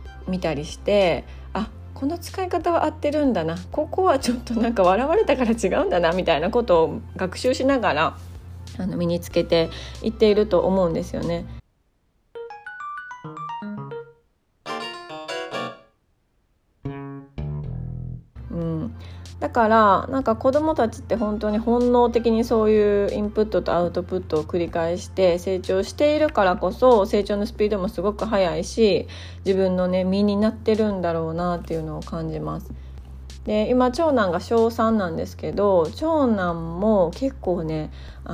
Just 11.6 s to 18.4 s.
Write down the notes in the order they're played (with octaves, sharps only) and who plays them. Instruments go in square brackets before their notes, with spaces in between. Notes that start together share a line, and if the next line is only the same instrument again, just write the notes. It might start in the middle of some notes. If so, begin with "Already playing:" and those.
[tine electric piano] A#4
G#5
F#6
D6
F#6
B5
D#3
D6
A#5
G#3
C#3
A#4
[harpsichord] D#2 G4 A4 A#4 C6
F4 A#4 A#5
F4
D#3
E4 F#4 B4 C#5 F5 F#5
B1 C3 A#3 A#4 C#5 D5
[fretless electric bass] C#3
D2
E1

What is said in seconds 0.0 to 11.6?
みたりしてあこの使い方は合ってるんだなここはちょっとなんか笑われたから違うんだなみたいなことを学習しながらあの身につけていっていると思うんですよね。